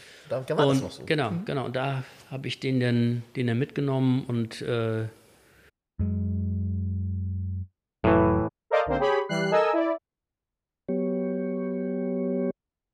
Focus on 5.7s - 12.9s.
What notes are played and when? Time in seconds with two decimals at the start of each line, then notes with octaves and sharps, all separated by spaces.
5.99 F#2 G#3
8.04 F1 A2 E3 F#3
8.70 A4 A#4 C5 D5 D#5 F5
8.86 B1 D3 A#3 C4 C5
8.99 G4 G#4 C#5 B5
9.29 E3 G3 F#6 C7
9.51 A4 A#4 D#5 G#5 E6
9.73 E4 D5
10.89 F#3 B3 G4 C#5